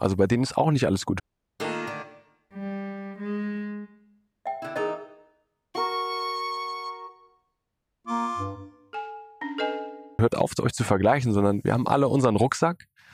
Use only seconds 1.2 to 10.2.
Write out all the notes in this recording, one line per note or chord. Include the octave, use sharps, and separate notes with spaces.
D#3 A#3 D4 F4 A4
D3
G3
G#3
E5 G5
D3 E4
E3 D#4 G#4 A#4 D#5
F#4 A#4 C#6
A#3 F4 D6
G2
A4 G#5
C#4 D4
A4 B4 D#5 G#5